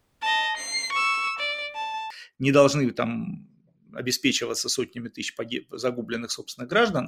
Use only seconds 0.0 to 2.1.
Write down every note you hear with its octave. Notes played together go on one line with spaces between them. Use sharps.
D#5 A5
C7
C#6 E6
D5
A5